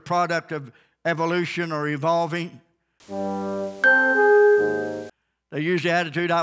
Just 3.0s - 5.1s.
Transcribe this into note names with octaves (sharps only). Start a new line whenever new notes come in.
G2 G3
C4 A4 G6
G#4
D#2 G#2